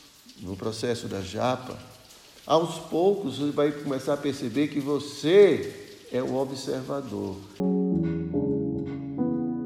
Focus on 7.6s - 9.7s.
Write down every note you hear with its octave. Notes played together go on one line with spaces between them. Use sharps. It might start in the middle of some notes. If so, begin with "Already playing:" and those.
Already playing: F#3 C#4 G#4
E2
C#3 G#3 D4
C#3
E3 B3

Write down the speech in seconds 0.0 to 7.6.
no processo da japa, aos poucos você vai começar a perceber que você é o observador,